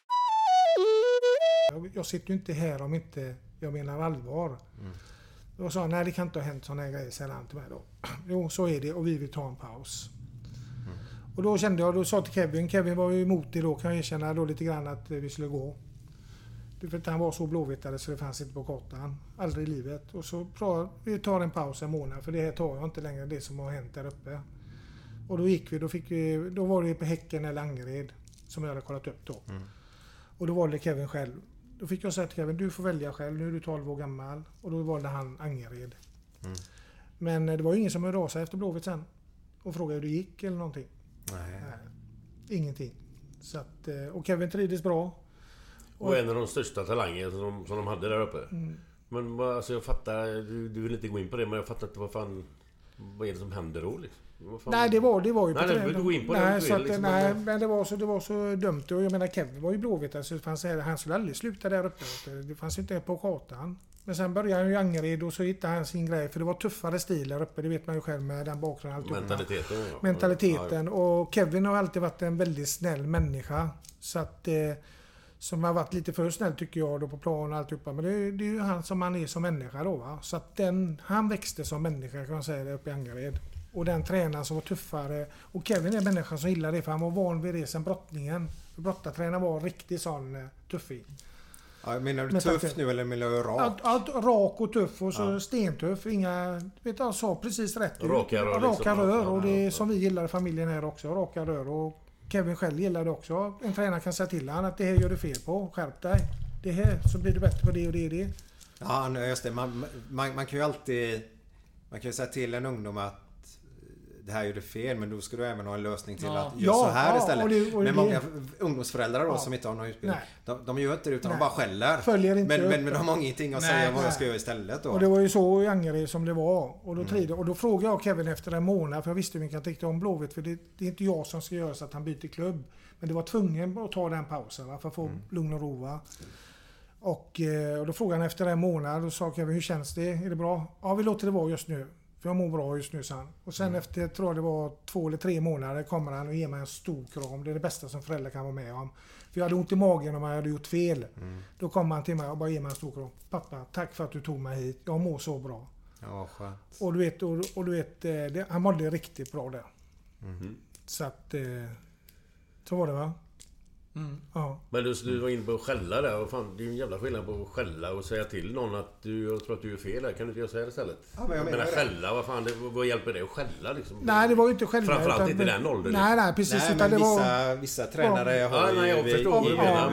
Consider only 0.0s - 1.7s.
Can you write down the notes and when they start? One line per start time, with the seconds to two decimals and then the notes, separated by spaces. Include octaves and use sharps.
0.10 B5
0.29 A5
0.47 F#5
0.66 E5
0.77 F#4
0.84 A4
1.03 B4
1.22 B4
1.35 D5
1.40 E5